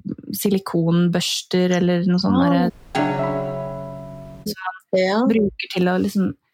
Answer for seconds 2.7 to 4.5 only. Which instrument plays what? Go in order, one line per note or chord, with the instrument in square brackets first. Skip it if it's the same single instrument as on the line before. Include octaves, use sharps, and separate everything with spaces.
[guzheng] C#3 F#3 C#4 [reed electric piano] D4 E5 G5
[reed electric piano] E5 B5